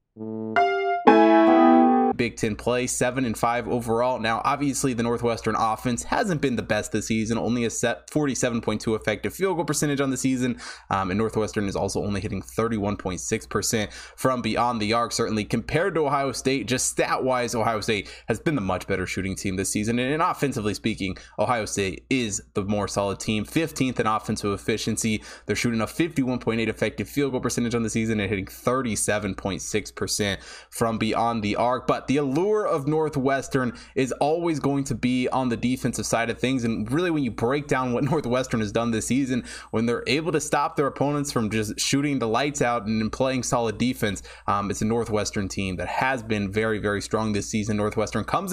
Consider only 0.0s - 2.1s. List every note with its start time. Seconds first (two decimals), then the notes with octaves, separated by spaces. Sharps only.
0.17 A2
0.56 G4 F5
1.07 A3 E4 G#5
1.47 B3 G4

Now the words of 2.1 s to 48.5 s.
Big Ten play, seven and five overall. Now, obviously, the Northwestern offense hasn't been the best this season, only a set 47.2 effective field goal percentage on the season, um, and Northwestern is also only hitting 31.6% from beyond the arc. Certainly, compared to Ohio State, just stat wise, Ohio State has been the much better shooting team this season. And, offensively speaking, Ohio State is the more solid team. 15th in offensive efficiency. They're shooting a 51.8 effective field goal percentage on the season and hitting 37.6% from beyond the arc. But the allure of Northwestern is always going to be on the defensive side of things. And really, when you break down what Northwestern has done this season, when they're able to stop their opponents from just shooting the lights out and playing solid defense, um, it's a Northwestern team that has been very, very strong this season. Northwestern comes